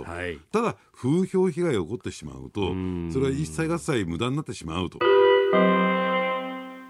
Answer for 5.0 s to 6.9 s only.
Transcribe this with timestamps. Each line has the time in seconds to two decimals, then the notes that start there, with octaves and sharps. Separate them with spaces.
5.01 F4 G4 B4
5.53 F#3 C4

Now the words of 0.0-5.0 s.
はい、ただ、風評被害が起こってしまうと、それは一切合切無駄になってしまうと。